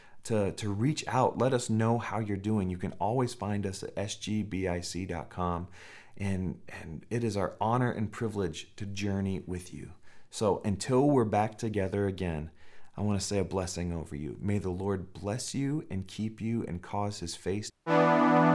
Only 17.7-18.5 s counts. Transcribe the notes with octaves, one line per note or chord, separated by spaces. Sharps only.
E3 B3 D4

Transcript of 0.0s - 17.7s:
to, to reach out. Let us know how you're doing. You can always find us at sgbic.com. And, and it is our honor and privilege to journey with you. So until we're back together again, I want to say a blessing over you. May the Lord bless you and keep you and cause his face